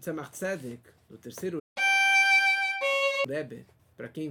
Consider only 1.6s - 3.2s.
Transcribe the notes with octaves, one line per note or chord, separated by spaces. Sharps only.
G5
C#5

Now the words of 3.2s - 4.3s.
Rebbe, para quem